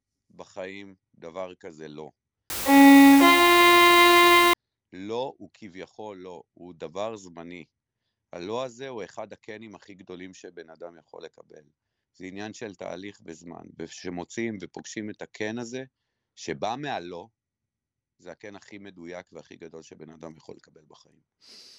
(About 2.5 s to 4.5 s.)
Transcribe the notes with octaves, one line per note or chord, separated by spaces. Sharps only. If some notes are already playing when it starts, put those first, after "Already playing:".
C#4
F4